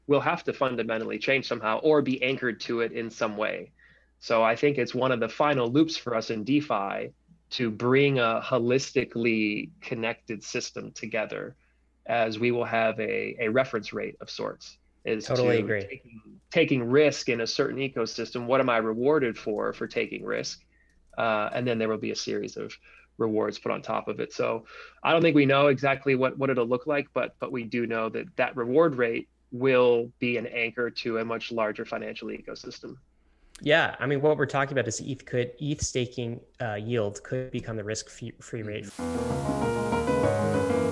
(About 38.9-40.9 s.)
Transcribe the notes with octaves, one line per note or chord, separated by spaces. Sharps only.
E2
B2 A#3
C#2
C#3 G#3
A#2 A#4
G#3
D#2 A#4
C#3 G#3 B4
G#2 C#5
D#3 G#3
F#2 B4
E3 A#3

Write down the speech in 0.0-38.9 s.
will have to fundamentally change somehow or be anchored to it in some way. So I think it's one of the final loops for us in DeFi to bring a holistically connected system together as we will have a, a reference rate of sorts is totally to agree. Taking, taking, risk in a certain ecosystem. What am i rewarded for for taking risk? Uh, and then there will be a series of rewards put on top of it. So i don't think we know exactly what what it'll look like but but we do know that that reward rate will be an anchor to a much larger financial ecosystem yeah, I mean, what we're talking about is ETH could ETH staking uh, yield could become the risk free rate mm-hmm.